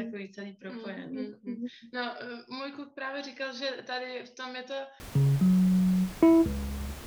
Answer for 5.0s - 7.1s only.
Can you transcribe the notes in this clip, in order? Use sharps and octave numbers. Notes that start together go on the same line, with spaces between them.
C#3
F#3
E4
C#2